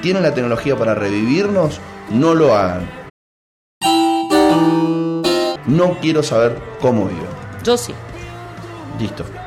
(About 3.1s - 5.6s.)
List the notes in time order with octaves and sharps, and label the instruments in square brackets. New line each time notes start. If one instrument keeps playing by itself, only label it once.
[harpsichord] E4 G5 A#5
[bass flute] D#4 [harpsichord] G4 D5 F#5
[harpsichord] E3
[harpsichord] C4 D#4 F4 [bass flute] D#5